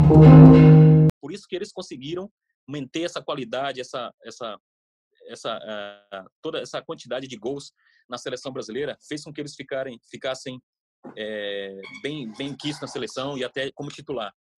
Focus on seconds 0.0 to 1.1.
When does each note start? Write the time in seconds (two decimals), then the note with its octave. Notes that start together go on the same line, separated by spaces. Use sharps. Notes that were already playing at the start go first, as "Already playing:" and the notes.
Already playing: D#2
0.10 D#3
0.26 C4
0.41 D#3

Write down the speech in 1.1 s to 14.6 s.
Por isso que eles conseguiram manter essa qualidade, essa, essa, essa, uh, toda essa quantidade de gols na seleção brasileira, fez com que eles ficarem, ficassem é, bem, bem quistos na seleção e até como titular.